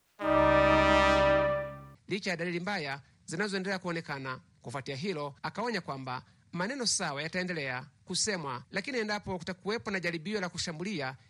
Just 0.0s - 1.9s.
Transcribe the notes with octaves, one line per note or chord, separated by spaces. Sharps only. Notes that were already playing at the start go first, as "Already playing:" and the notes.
C#2 G3 D#4 D5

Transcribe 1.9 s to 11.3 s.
licha ya dalili mbaya zinazoendelea kuonekana. Kufuatia hilo, akaonya kwamba maneno sawa yataendelea kusemwa, lakini endapo kutakuwepo na jaribio la kushambulia